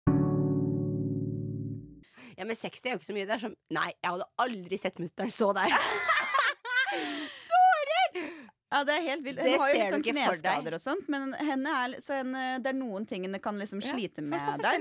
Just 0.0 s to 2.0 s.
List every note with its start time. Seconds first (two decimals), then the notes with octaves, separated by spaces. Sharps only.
0.07 A1 D3 F#3 C#4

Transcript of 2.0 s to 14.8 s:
Ja, men 60 er jo ikke så mye. Det er som Nei, jeg hadde aldri sett mutter'n stå der. Ja, det er helt vilt. Det har jo litt sånn kneskader og sånt, men henne er, så henne, det er noen ting henne kan liksom slite er med der.